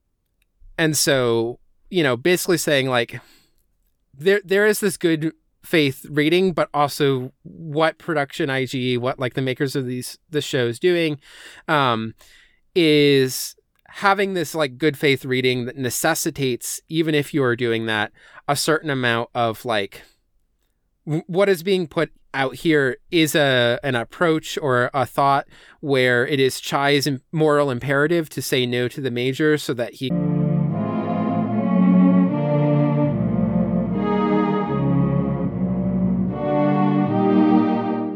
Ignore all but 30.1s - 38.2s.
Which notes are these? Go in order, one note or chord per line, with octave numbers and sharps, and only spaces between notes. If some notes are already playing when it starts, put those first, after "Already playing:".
Already playing: D2 D3 F3
A2 E3 G#3 C4 F4
A#2 F#3 A3 C#4
D3 F3 A#3 D4
C2 A#2 F3 A3
D#3 G3 A#3 D#4 G#4
C#2 C#3 F3
C2 A#2 F#3
D3 G3 A#3 D4 F#4
A#2 G3 A#3 D#4 G4